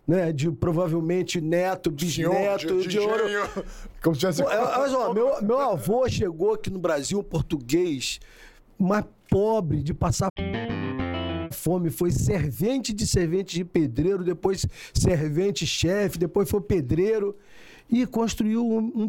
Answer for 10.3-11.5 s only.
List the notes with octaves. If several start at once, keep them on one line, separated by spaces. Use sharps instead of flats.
F2 G3
A2 A#3
E2 G2
C3
F2 C4
E4
E3